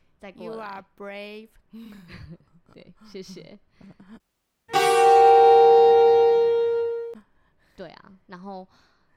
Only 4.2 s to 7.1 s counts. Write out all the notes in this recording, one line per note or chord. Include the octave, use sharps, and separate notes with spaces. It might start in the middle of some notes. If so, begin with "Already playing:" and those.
F#4 G4 A#4